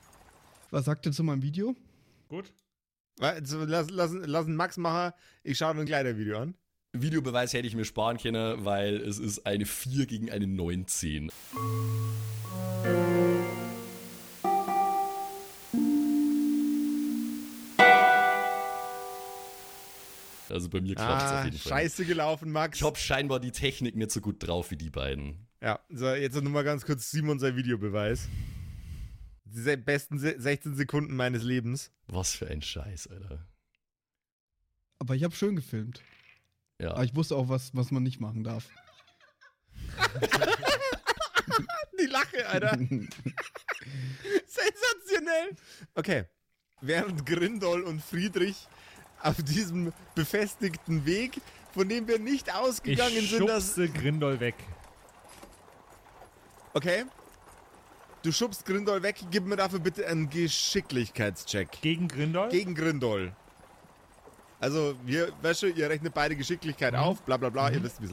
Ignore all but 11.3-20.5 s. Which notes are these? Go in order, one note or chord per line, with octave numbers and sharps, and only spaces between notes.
A2 C4
A2 F#3
F3 A#3 A6
G4
G4
A#3 D4
G4 B4 E5 F#5